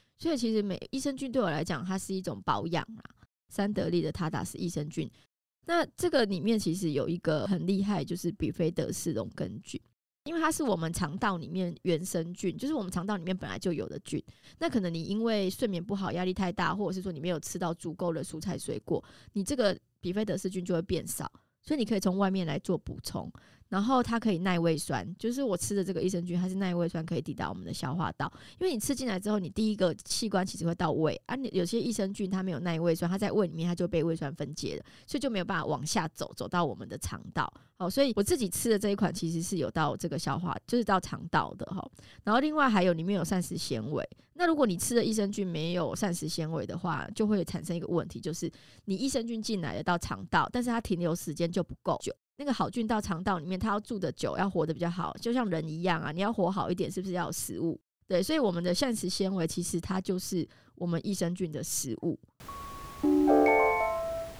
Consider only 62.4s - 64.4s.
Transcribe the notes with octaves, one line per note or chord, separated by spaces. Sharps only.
C#6
D4 F#4
A4 C5 D5 E5 F5 G5
F5 A5 C#7
C6
E5